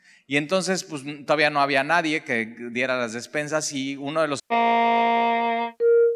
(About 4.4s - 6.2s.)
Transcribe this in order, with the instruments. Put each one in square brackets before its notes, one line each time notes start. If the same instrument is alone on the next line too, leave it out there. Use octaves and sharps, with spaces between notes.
[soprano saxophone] A#3
[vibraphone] A#4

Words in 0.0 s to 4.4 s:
Y entonces, pues todavía no había nadie que diera las despensas y uno de los